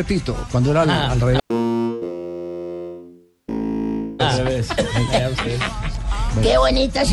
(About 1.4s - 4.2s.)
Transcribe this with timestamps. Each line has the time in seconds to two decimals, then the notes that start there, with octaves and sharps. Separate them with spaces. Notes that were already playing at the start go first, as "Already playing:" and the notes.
1.50 A#2
2.02 F2
3.48 A1